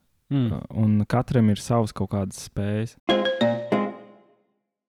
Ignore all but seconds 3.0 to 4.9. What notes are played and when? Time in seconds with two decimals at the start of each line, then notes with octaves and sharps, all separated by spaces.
3.09 G#3 C4 F4 C5
3.25 C5
3.41 A#2 D5
3.72 G#3 C4 F4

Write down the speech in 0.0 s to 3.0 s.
Mm. uh, un katram ir savas kaut kādas spējas.